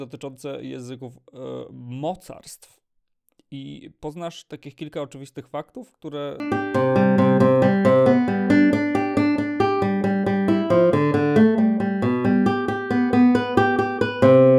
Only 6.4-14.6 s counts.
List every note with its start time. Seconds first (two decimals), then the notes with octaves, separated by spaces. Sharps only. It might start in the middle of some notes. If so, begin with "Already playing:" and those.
Already playing: D4
6.52 G4
6.74 C3
6.96 G3
7.18 C3
7.40 C3
7.62 G3
7.85 C3
8.06 B3
8.28 G3
8.50 D4
8.73 D4
8.95 G4
9.17 D4
9.38 D4
9.60 G4
9.82 G3
10.04 G3
10.26 G3
10.48 E4
10.70 F3
10.93 D3
11.14 D3
11.36 A3
11.58 G3
11.80 G3
12.02 B2
12.25 G3
12.46 G4
12.68 G4
12.90 B3
13.13 B3
13.35 B4
13.57 G4
13.79 G4
14.01 B4
14.22 C3